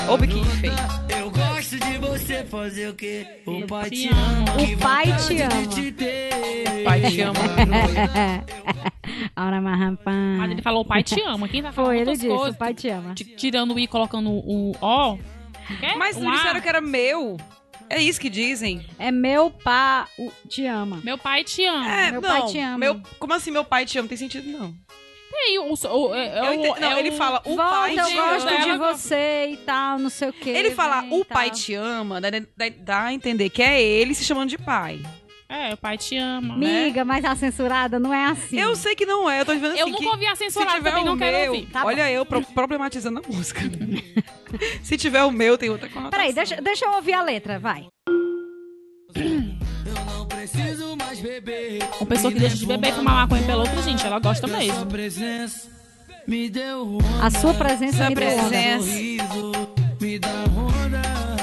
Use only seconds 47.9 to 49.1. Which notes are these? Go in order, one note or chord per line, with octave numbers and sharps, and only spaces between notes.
F4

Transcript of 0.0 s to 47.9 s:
Ô, biquíni feio. Eu gosto de você fazer o quê? O pai te ama. O pai te ama. te ter. Pai te ama. Ora, mas rapaz. Mas ele falou, o pai te ama. Quem tá falando Foi, ele disse, coisas? o pai te ama. Tirando o i e colocando o. Quer? Mas Um disseram que era meu. É isso que dizem. É meu o- te ama. Meu pai te ama. É, meu não. pai te ama. Meu, como assim meu pai te ama? Tem sentido, não. E aí, o, o, é, é Eu o- ente- não, é ele o- fala, o Volta, pai eu te gosto ama. de Ela- você e tal, não sei o quê. Ele fala, vem o pai tal. te ama, dá, dá, dá a entender que é ele se chamando de pai. É, o pai te ama. Miga, mas a censurada não é assim. Eu sei que não é, eu tô dizendo assim Eu nunca que ouvi a se censurada, tiver também o não quero meu, ouvir. Tá olha eu pro- problematizando a música. se tiver o meu, tem outra conotação. Peraí, deixa, deixa eu ouvir a letra, vai.